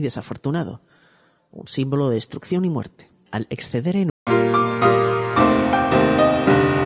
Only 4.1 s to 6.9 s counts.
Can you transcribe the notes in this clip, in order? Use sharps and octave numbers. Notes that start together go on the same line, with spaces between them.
A#2 G3 A#3 F4
D6
A#2 G3 A#3 F4 D#6
F1 D#2 D#3 A3 C4 D6
G5
F1 D#2 D#3 A3 C4
D#5
F1 D#2 D3 G3